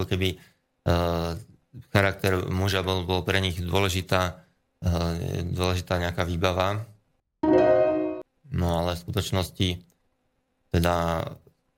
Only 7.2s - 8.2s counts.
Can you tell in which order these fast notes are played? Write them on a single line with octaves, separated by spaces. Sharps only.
D#4 F#4 C5 D#5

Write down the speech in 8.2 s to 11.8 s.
No ale v skutočnosti teda